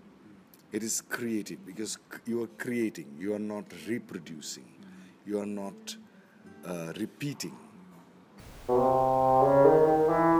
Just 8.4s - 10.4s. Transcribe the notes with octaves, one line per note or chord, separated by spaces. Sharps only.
B2
C3
C#3
D#3
D#3
E3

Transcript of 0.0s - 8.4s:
It is creative because you are creating you are not reproducing you are not uh, repeating.